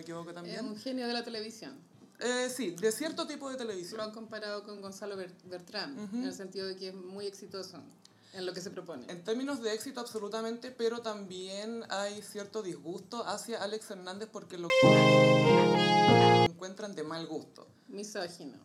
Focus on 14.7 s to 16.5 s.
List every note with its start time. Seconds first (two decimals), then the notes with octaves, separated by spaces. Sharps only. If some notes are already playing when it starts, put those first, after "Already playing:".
Already playing: C5
14.82 C3 D#3 G#3
15.45 F3 G#3 D#4 G#4 A#4
15.76 G#4
16.08 A#2 F3 A#3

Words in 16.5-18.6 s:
encuentran de mal gusto. Misógino.